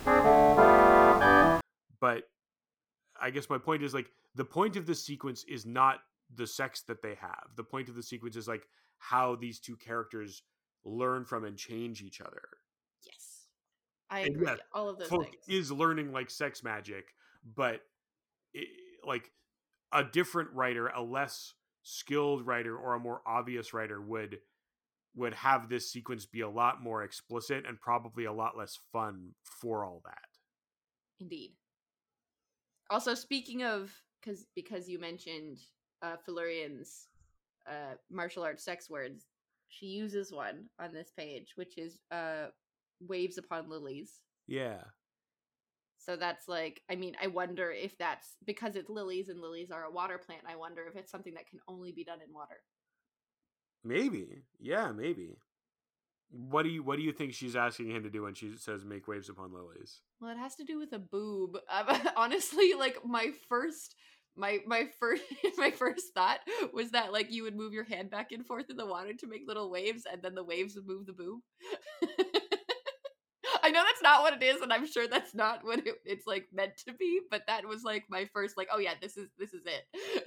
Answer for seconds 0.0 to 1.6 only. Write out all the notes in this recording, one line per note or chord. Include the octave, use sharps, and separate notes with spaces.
C4 D4 G#4
D3 A3
G3 A3 B3 F4
G2 B3 D5 G#5 G6
E3